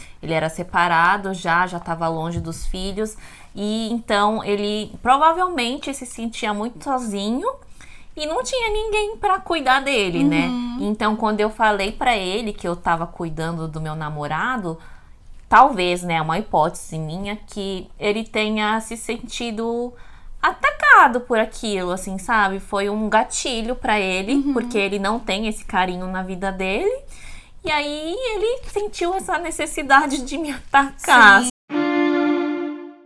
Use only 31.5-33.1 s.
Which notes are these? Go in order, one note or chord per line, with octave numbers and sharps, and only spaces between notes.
D4 F4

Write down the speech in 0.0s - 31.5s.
Ele era separado já, já estava longe dos filhos e então ele provavelmente se sentia muito sozinho e não tinha ninguém para cuidar dele, né? uhum. né? Então quando eu falei para ele que eu estava cuidando do meu namorado, talvez, né, uma hipótese minha que ele tenha se sentido atacado por aquilo, assim, sabe? Foi um gatilho para ele, uhum. porque ele não tem esse carinho na vida dele. E aí ele sentiu essa necessidade de me atacar, Sim.